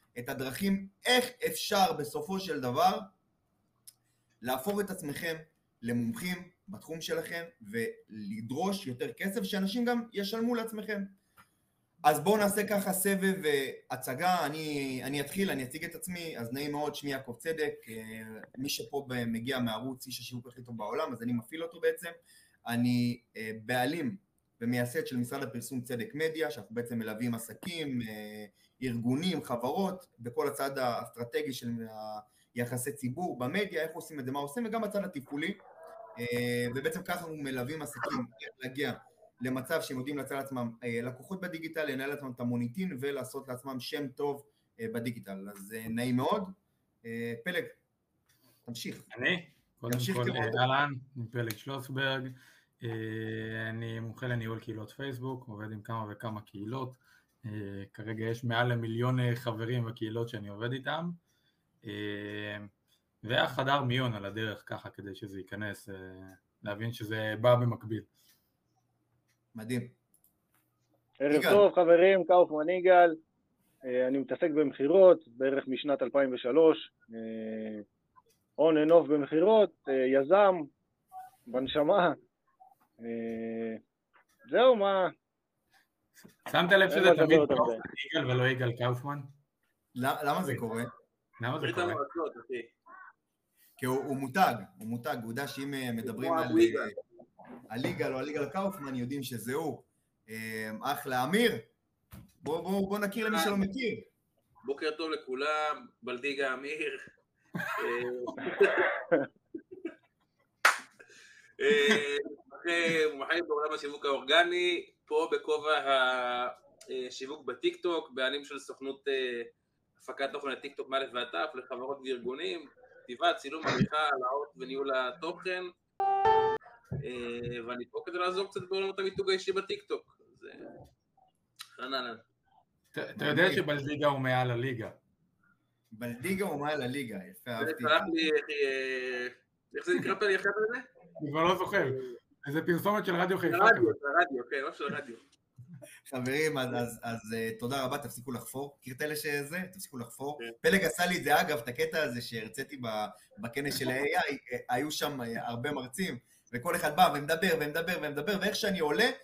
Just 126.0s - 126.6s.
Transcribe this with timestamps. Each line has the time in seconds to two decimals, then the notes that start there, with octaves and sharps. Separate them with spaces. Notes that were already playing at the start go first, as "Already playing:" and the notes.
Already playing: G4
126.25 A4